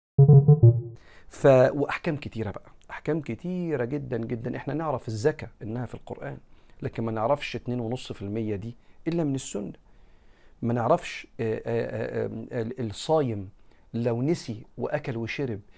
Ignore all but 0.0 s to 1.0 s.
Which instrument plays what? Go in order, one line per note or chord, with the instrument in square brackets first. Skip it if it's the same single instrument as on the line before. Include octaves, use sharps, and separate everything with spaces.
[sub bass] C#3
D3
C#3
D3
A#2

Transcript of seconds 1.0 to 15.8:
ف وأحكام كتيرة بقى. أحكام كتيرة جدا جدا. إحنا نعرف الزكاة إنها في القرآن لكن ما نعرفش اتنين ونص في المية دي إلا من السنة. ما نعرفش آآ آآ الصايم لو نسي وأكل وشرب